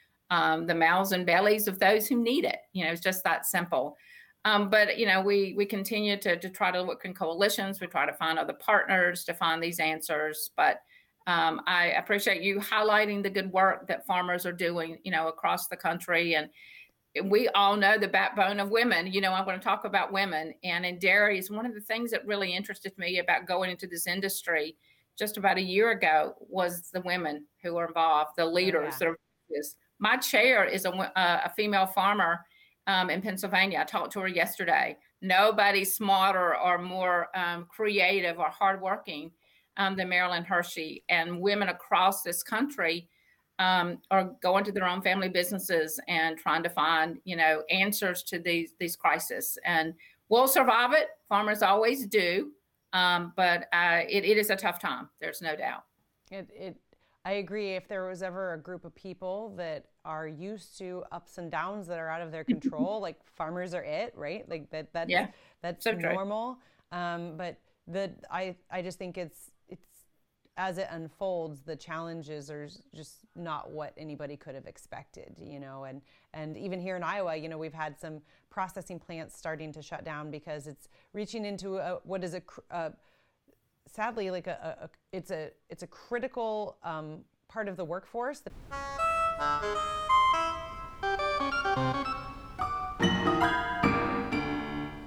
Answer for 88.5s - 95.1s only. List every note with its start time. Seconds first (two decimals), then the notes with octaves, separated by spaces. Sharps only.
88.72 C#4
88.98 E5
89.39 D3
89.61 G#3
89.75 D#5
90.09 C6
90.33 E4
91.03 G4
91.19 D5
91.40 C#4
91.52 F6
91.65 G4
91.76 C3
91.94 C#4
92.05 E6
92.59 F#5 D6
93.00 B1 F#2 A#2 A#6 F#7
93.25 D#2 F3 E4 D#6
93.41 F5 B5 F6 G6 G#6
93.83 G#1 C#2 C#3 D6 C#7 D7
94.32 D2 D7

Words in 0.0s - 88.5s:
um, the mouths and bellies of those who need it. You know, it's just that simple. Um, but you know, we we continue to to try to look in coalitions. We try to find other partners to find these answers. But um, I appreciate you highlighting the good work that farmers are doing. You know, across the country, and we all know the backbone of women. You know, I'm going to talk about women, and in dairy is one of the things that really interested me about going into this industry. Just about a year ago was the women who are involved, the leaders. Oh, yeah. My chair is a, a female farmer um, in Pennsylvania. I talked to her yesterday. Nobody smarter or more um, creative or hardworking um, than Marilyn Hershey. And women across this country um, are going to their own family businesses and trying to find, you know, answers to these these crises. And we'll survive it. Farmers always do. Um, but uh, it, it is a tough time. There's no doubt. It, it I agree. If there was ever a group of people that are used to ups and downs that are out of their control, like farmers are it, right? Like that. That's yeah, that's so normal. Um, but the I I just think it's it's as it unfolds, the challenges are just not what anybody could have expected, you know. And and even here in Iowa, you know, we've had some processing plants starting to shut down because it's reaching into a, what is a, a sadly like a, a, it's a it's a critical um, part of the workforce, the